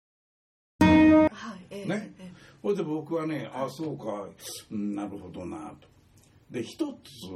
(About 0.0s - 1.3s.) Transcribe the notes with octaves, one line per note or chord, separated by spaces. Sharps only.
D#4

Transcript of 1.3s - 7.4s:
はいええねええそれで僕はねあそうか、うん、なるほどなと。で一つ